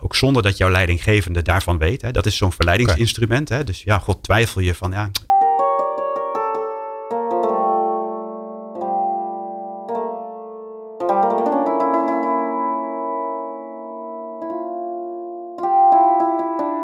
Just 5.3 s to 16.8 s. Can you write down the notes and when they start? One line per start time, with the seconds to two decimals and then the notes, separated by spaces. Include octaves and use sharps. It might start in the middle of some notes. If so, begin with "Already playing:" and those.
Already playing: G4
5.41 A#4
5.59 C#5
5.79 D5
5.98 C#5
6.16 A#4
6.35 A4
6.54 A4
7.11 A#3
7.31 F3
7.43 A3
7.49 G3
8.75 F3
8.81 G3
9.88 A#3
9.95 A3
11.00 F3
11.09 G3
11.23 A#3
11.30 A3
11.38 A#3
11.46 D4
11.52 C#4
11.66 E4
11.80 E4
11.94 E4
12.08 E4
12.23 E4
14.42 E4
14.50 F4
15.58 F4 G4
15.92 E4
16.20 E4
16.39 E4
16.59 D4